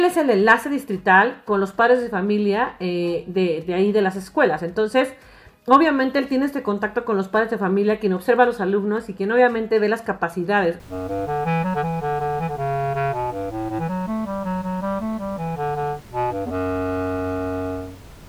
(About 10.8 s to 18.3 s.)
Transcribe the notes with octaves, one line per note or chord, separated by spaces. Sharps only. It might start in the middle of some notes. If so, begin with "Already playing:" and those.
F#2
G2
D3
E3
F#3
D3
E3
D3
D3
E3
D3
C#3
C#3
B2
G2
A2
A2
E3
F#3
A3
G3
F#3
F#3
G3
A3
G3
E3
D3
D3
B2
G2
E2
F#2